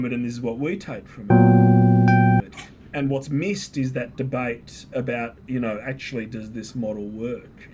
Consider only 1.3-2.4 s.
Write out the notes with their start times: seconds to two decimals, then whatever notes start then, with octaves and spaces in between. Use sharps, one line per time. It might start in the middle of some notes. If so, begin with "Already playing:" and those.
Already playing: A#2 F#3 B3 G5
2.08 G5